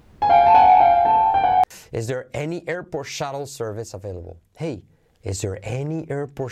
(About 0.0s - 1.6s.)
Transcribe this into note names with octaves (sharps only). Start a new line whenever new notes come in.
G#5
F5 G5
A5
F#5 G#5
F5 G5
G5 A5
G5
F#5 G#5